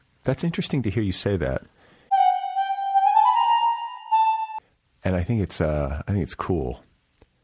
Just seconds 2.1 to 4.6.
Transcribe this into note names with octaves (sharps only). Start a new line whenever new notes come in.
G5
F#5
G5
G5
G#5
A5
B5
A#5
A5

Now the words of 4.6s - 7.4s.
and I think it's uh, I think it's cool.